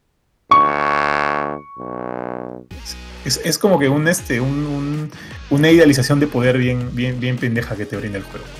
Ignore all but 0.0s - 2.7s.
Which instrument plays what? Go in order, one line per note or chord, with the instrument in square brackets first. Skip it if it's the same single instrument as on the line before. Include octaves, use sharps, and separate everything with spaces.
[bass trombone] D2 [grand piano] C#6
[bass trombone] B1